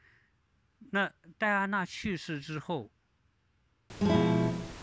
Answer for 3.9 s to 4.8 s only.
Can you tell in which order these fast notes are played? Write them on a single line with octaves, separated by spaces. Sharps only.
G#3 F3 E4 B2